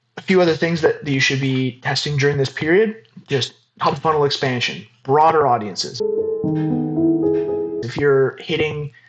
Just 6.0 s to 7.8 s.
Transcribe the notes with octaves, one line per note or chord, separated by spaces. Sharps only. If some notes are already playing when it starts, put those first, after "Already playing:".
Already playing: G#3 A4
A4
D#3
B3
E4
G#4
G#4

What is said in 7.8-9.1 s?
If you're hitting